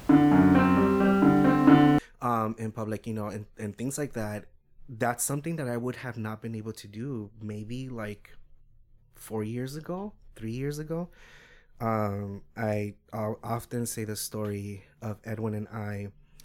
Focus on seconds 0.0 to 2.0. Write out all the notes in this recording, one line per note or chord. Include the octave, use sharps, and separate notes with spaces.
D3
F#2
C4
G3
G3
D3
C4
D3